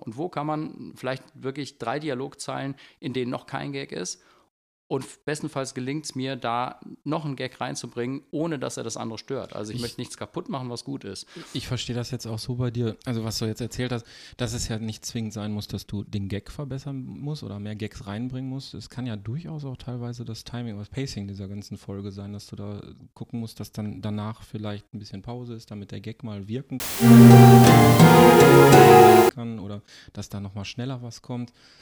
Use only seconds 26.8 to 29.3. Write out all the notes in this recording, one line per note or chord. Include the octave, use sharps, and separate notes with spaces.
B2 A#3 G4
G5
A#2 D3 C6
F3 A#3 B3 F4 G#4 A#4
C#3
A2 F#4 E5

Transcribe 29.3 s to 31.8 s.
kann oder dass da nochmal schneller was kommt.